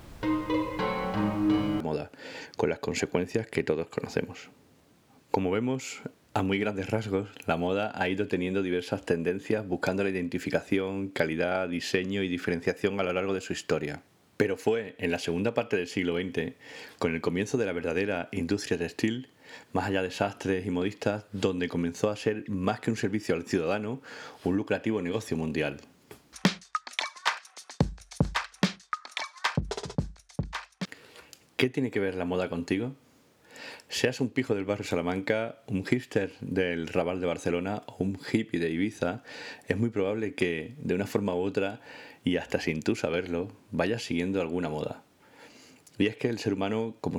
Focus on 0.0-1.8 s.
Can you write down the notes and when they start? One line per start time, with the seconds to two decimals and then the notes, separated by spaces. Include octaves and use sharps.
0.23 D#4 C5
0.50 B4 C5
0.79 F#3 A3 C4
1.14 G#2 D#4
1.50 G#2 D3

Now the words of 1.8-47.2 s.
moda, con las consecuencias que todos conocemos. Como vemos, a muy grandes rasgos, la moda ha ido teniendo diversas tendencias buscando la identificación, calidad, diseño y diferenciación a lo largo de su historia. Pero fue en la segunda parte del siglo XX, con el comienzo de la verdadera industria textil, más allá de sastres y modistas, donde comenzó a ser más que un servicio al ciudadano, un lucrativo negocio mundial. ¿Qué tiene que ver la moda contigo? Seas un pijo del barrio Salamanca, un hipster del Raval de Barcelona o un hippie de Ibiza, es muy probable que, de una forma u otra, y hasta sin tú saberlo, vayas siguiendo alguna moda. Y es que el ser humano, como